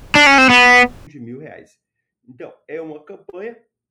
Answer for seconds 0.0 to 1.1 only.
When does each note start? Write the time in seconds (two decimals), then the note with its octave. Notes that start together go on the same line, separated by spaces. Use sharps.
0.15 D4
0.26 C#4
0.38 C4
0.50 B3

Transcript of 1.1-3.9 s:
de mil reais. Então, é uma campanha